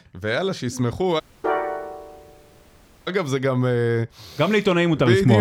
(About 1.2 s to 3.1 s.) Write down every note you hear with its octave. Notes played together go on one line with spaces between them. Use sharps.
E4 F#4 G4 A4 A#4 D5